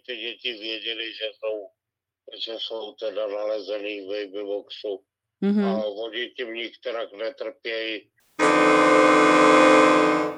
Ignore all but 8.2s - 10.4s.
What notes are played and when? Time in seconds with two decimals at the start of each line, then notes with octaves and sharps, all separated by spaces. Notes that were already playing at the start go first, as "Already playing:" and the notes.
8.39 F2 D3 E3 F3 C4 D#4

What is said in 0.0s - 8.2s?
ty děti věděli, že jsou, že jsou teda nalezený v babyboxu. Mhm. A oni tím nikterak netrpějí.